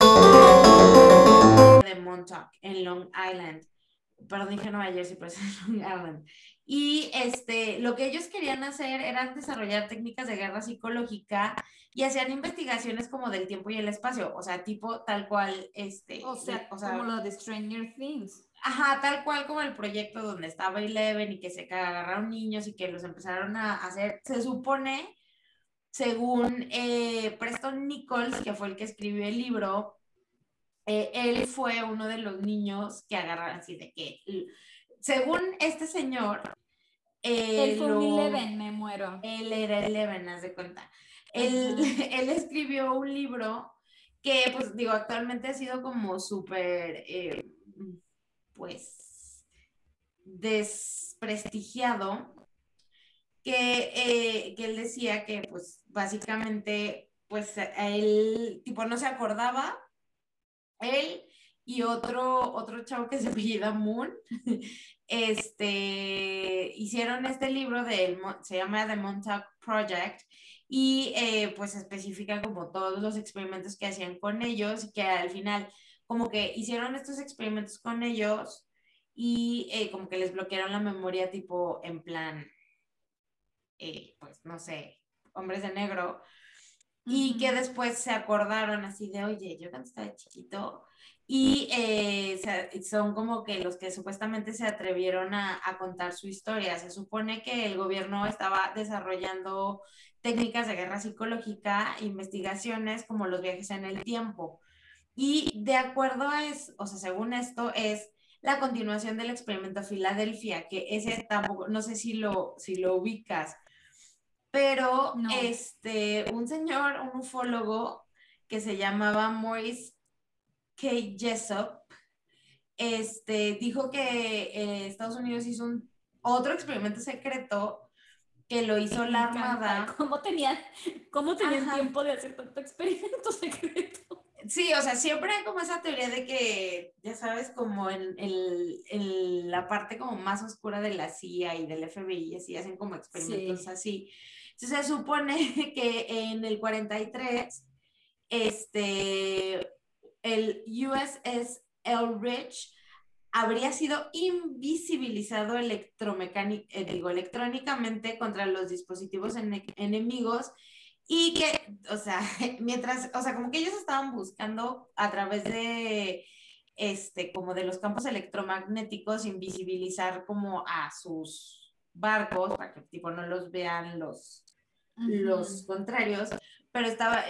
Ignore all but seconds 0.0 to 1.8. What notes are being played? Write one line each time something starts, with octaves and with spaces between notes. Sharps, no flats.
A3 B4
F#2
G4
C4
F#4
F#3
A3 E4
F#2
C4
F#3
A3
A2
C4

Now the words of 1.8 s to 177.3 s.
de Montauk en Long Island perdón, dije Nueva Jersey, pero es Long Island. Y este, lo que ellos querían hacer era desarrollar técnicas de guerra psicológica y hacían investigaciones como del tiempo y el espacio, o sea, tipo tal cual, este, o sea, como lo de Stranger Things. Ajá, tal cual como el proyecto donde estaba Eleven y que se agarraron niños y que los empezaron a hacer, se supone, según eh, Preston Nichols, que fue el que escribió el libro, eh, él fue uno de los niños que agarraron así de que, según este señor, él fue un Eleven, me muero. Él era Eleven, haz de cuenta. Él, él, escribió un libro que, pues, digo, actualmente ha sido como súper, eh, pues, desprestigiado, que, eh, que él decía que, pues, básicamente, pues, él, tipo, no se acordaba él y otro, otro chavo que se apellida Moon, este, hicieron este libro, de, se llama The Montauk Project, y eh, pues especifica como todos los experimentos que hacían con ellos, y que al final como que hicieron estos experimentos con ellos y eh, como que les bloquearon la memoria tipo en plan, eh, pues no sé, hombres de negro, y que después se acordaron así de, oye, yo cuando estaba chiquito, y eh, son como que los que supuestamente se atrevieron a, a, contar su historia. Se supone que el gobierno estaba desarrollando técnicas de guerra psicológica, investigaciones como los viajes en el tiempo. Y de acuerdo a eso, o sea, según esto, es la continuación del experimento Filadelfia, que ese tampoco, no sé si lo, si lo ubicas, pero este, un señor, un ufólogo que se llamaba Maurice K. Jessup, este, dijo que eh, Estados Unidos hizo un otro experimento secreto que lo hizo la Armada. ¿Cómo tenían, cómo tenían tiempo de hacer tanto experimento secreto? Sí, o sea, siempre hay como esa teoría de que, ya sabes, como en, en la parte como más oscura de la CIA y del FBI, así hacen como experimentos así se supone que en el 43, este, el USS Elrich habría sido invisibilizado eh, digo, electrónicamente contra los dispositivos enemigos y que, o sea, mientras, o sea, como que ellos estaban buscando a través de, este, como de los campos electromagnéticos, invisibilizar como a sus barcos para que tipo no los vean los, los contrarios, pero estaba,